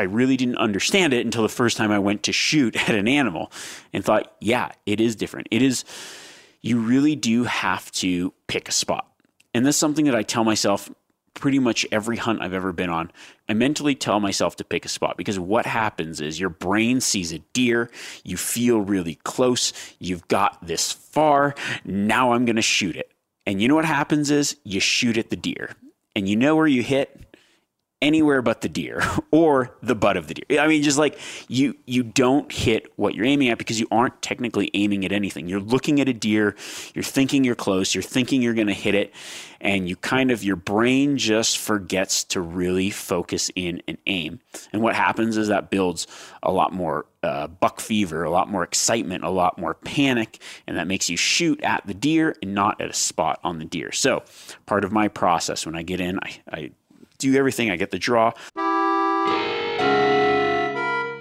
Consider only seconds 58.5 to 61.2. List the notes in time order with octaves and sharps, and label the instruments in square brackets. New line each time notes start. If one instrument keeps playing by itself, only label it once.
[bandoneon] E4 G4
[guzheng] D#4 [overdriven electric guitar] G#4 A#4
[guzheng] C#3 G#3 C#4 [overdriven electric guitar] F4 F#5 [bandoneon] E5
[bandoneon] A#4 B5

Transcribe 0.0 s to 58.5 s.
really didn't understand it until the first time I went to shoot at an animal and thought, yeah, it is different. It is, you really do have to pick a spot. And that's something that I tell myself pretty much every hunt I've ever been on, I mentally tell myself to pick a spot because what happens is your brain sees a deer, you feel really close, you've got this far, now I'm going to shoot it. And you know what happens is you shoot at the deer. And you know where you hit? Anywhere but the deer or the butt of the deer. I mean, just like you you don't hit what you're aiming at because you aren't technically aiming at anything. You're looking at a deer, you're thinking you're close, you're thinking you're going to hit it, and you kind of your brain just forgets to really focus in and aim. And what happens is that builds a lot more uh, buck fever, a lot more excitement, a lot more panic, and that makes you shoot at the deer and not at a spot on the deer. So, part of my process when I get in, I, I do everything. I get the draw.